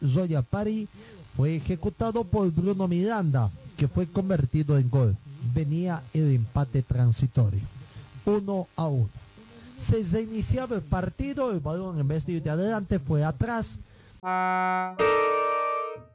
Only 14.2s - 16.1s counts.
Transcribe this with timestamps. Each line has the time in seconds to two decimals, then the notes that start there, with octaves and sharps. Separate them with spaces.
14.25 F#3
14.99 D#4 A4 A#4 D5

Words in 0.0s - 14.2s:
Royal Party fue ejecutado por Bruno Miranda, que fue convertido en gol. Venía el empate transitorio. Uno a uno se reiniciaba el partido, el balón en vez de ir de adelante fue atrás.